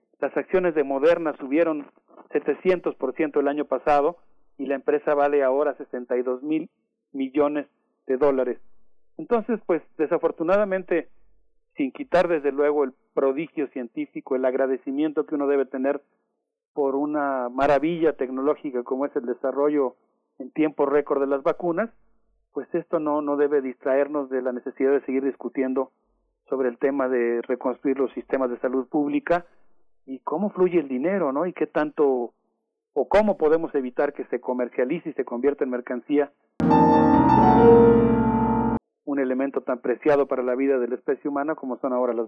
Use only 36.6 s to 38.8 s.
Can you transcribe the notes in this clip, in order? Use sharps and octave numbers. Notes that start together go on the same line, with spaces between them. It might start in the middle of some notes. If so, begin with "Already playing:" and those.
Already playing: F2 D#3 A#3 C#4
F2 A5
D#3 A#3 C#4 A5
C2 A#5
A5
A#2 A3 C#4
F#5
A#4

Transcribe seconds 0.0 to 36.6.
las acciones de Moderna subieron 700% el año pasado y la empresa vale ahora 62 mil millones de dólares. Entonces, pues desafortunadamente, sin quitar desde luego el prodigio científico, el agradecimiento que uno debe tener por una maravilla tecnológica como es el desarrollo en tiempo récord de las vacunas, pues esto no, no debe distraernos de la necesidad de seguir discutiendo sobre el tema de reconstruir los sistemas de salud pública y cómo fluye el dinero, ¿no? Y qué tanto o cómo podemos evitar que se comercialice y se convierta en mercancía